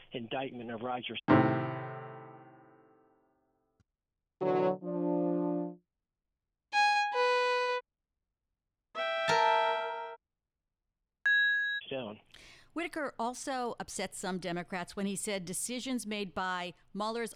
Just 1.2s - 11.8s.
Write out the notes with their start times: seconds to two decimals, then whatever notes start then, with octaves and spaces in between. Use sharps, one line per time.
1.28 A2 C3 D#3
4.40 B2 D3 E3 F#3
4.83 F3 D4
6.74 G#5
7.14 B4
8.95 E5 G5
9.28 A#4 A5
11.26 G#6